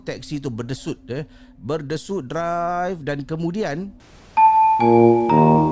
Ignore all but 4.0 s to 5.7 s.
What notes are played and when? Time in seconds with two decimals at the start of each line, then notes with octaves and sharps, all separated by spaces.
4.37 A5
4.80 A#2 G#5
5.29 D#2 A#5